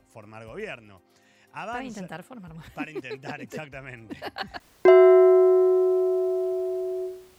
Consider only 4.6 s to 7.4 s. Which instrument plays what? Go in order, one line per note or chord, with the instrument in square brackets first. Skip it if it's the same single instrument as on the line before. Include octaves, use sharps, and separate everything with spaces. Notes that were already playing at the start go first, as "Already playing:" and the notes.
[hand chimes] F#4 E5